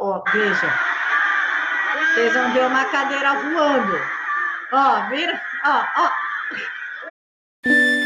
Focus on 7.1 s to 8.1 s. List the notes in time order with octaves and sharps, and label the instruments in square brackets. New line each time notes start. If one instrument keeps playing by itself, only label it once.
[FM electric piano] B3 D4 [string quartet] A6